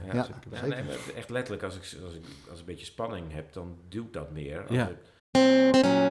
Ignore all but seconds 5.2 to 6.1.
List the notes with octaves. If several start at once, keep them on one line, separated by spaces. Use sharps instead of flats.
A#2 F#3 C4
C4
A#2 F#3 C#4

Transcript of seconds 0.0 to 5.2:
Ja, Hoe zit ik erbij? Ja, nee, maar echt letterlijk, als ik, als, ik, als ik een beetje spanning heb, dan duwt dat meer. Als Ja. ik